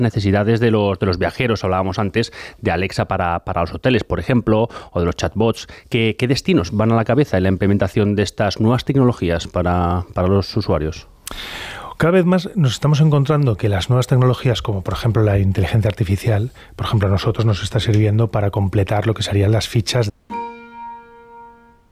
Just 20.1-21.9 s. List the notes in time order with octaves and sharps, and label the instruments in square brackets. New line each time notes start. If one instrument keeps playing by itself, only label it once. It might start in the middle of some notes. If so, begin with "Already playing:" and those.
[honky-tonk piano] A#3 A#4 A#5 D7